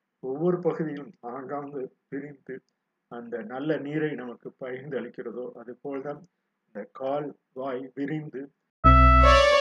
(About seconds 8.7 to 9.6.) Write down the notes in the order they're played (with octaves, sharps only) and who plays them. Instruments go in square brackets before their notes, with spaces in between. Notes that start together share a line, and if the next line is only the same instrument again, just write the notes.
[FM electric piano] B1 C4 [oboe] E5
[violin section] C#5 D5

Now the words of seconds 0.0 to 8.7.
ஒவ்வொரு பகுதியிலும் ஆங்காங்கு பிரிந்து அந்த நல்ல நீரை நமக்கு பகிர்ந்து அளிக்கிறதோ அதுபோல்தான் இந்த கால் வாய் விரிந்து